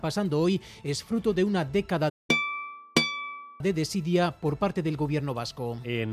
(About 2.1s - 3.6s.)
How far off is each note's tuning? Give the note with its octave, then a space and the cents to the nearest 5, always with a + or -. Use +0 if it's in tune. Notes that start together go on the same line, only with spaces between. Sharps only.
D6 -15
D6 -30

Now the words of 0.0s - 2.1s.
pasando hoy es fruto de una década